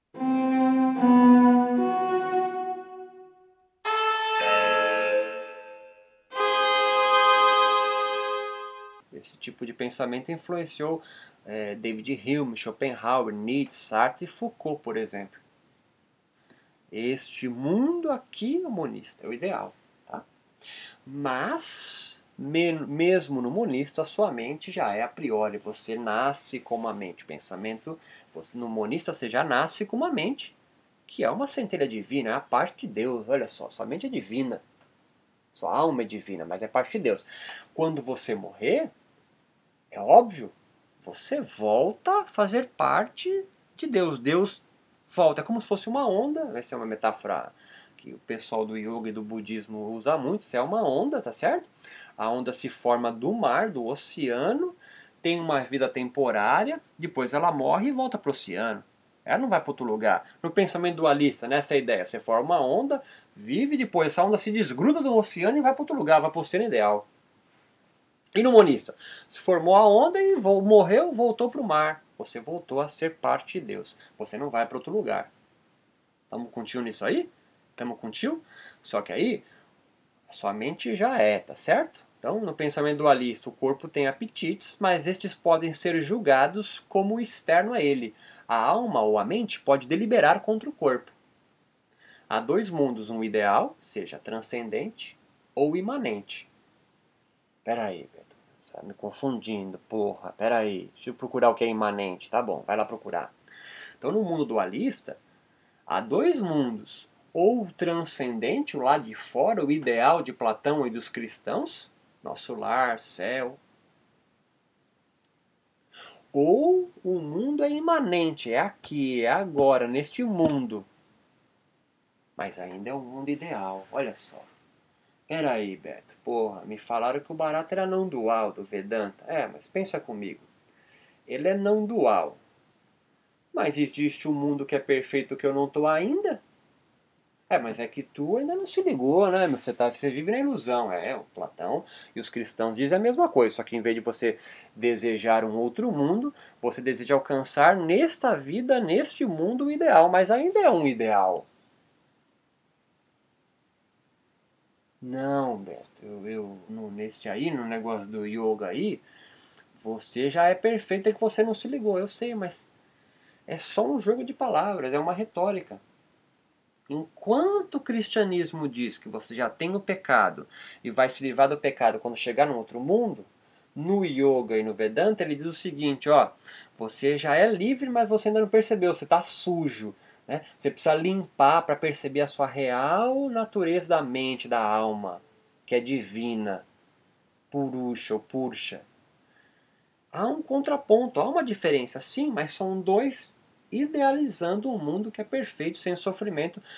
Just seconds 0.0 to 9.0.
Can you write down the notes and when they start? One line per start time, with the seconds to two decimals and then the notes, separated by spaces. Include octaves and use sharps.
0.17 C4
0.97 B3
1.78 F#4
3.85 A4
4.41 C5 D#5
6.33 G#4 C5